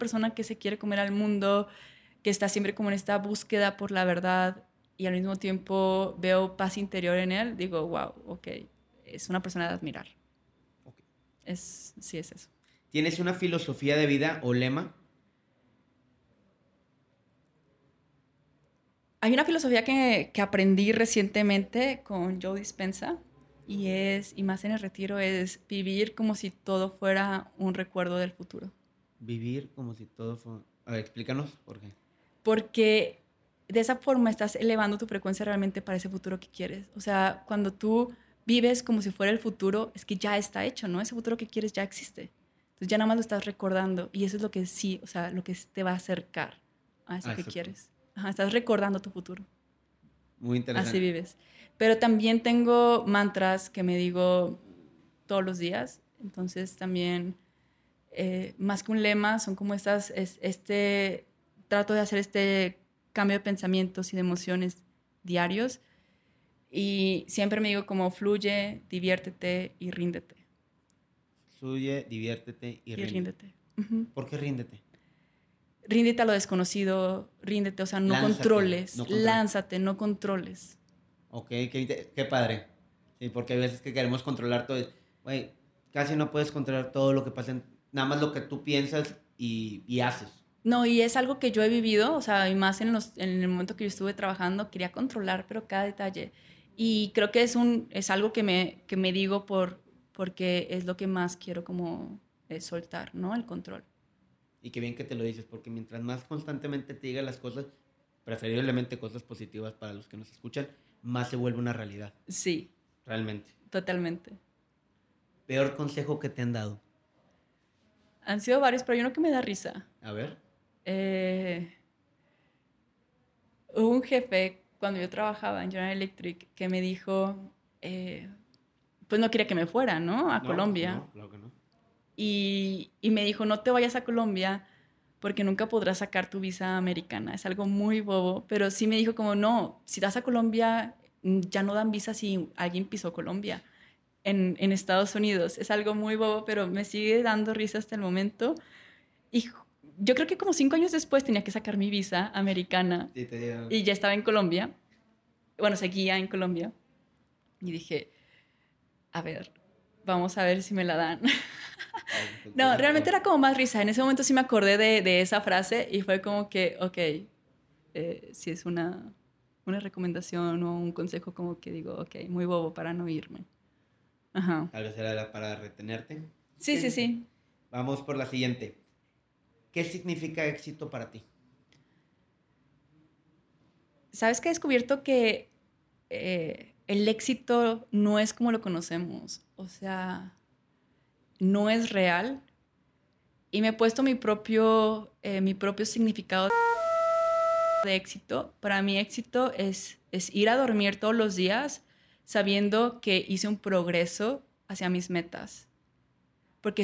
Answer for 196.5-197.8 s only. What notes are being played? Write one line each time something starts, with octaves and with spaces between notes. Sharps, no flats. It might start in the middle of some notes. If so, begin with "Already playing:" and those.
Already playing: A#4
E5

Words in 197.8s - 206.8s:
de éxito. Para mí éxito es, es ir a dormir todos los días sabiendo que hice un progreso hacia mis metas. Porque